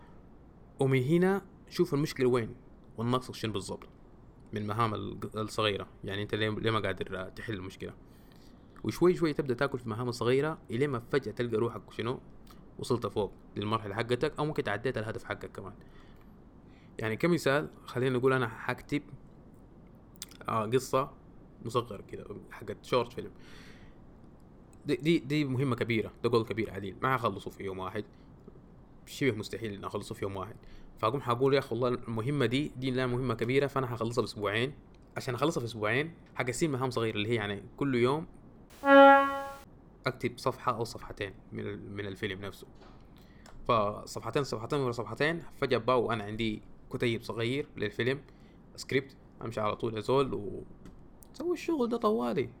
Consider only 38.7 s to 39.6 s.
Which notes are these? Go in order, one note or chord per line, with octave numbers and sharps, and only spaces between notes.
C#4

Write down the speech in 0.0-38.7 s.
ومن هنا شوف المشكلة وين والنقص شنو بالضبط من المهام الصغيرة. يعني أنت ليه ما قادر تحل المشكلة؟ وشوي شوي تبدأ تاكل في المهام الصغيره إلى ما فجأة تلقى روحك شنو؟ وصلت فوق للمرحلة حقتك أو ممكن تعديت الهدف حقك كمان. يعني كمثال خلينا نقول أنا حكتب آه قصة مصغر كده حقت شورت فيلم دي دي دي مهمة كبيرة ده جول كبير عديل. ما حخلصه في يوم واحد. شبه مستحيل إني أخلصه في يوم واحد. فأقوم أقول يا أخي والله المهمة دي دي لا مهمة كبيرة فأنا حخلصها بأسبوعين. عشان أخلصها في أسبوعين حقسم مهام صغيره اللي هي يعني كل يوم